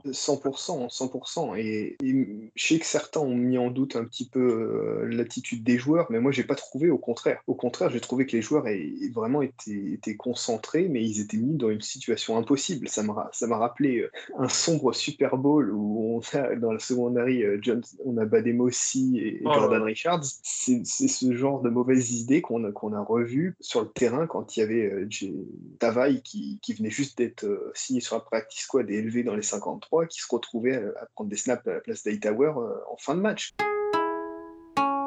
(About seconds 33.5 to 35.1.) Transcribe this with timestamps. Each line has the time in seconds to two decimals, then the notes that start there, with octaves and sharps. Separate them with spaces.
33.59 G#4
33.93 E4
34.77 C#4